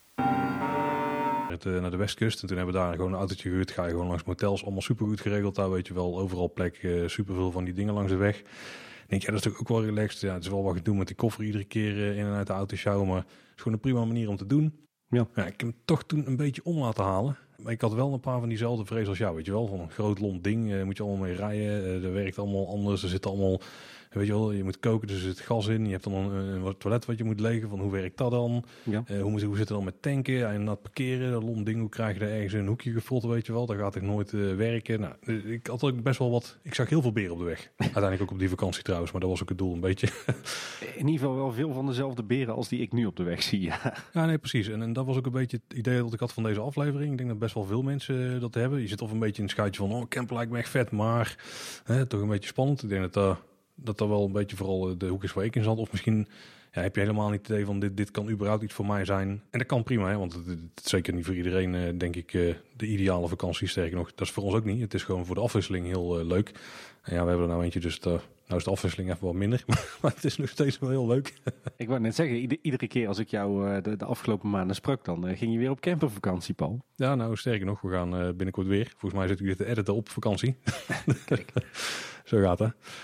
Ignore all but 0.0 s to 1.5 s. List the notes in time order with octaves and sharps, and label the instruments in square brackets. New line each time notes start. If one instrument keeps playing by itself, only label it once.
[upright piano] G1 C2 F#2 [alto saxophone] A#4 [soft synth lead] G5
[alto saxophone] D3 [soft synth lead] A#5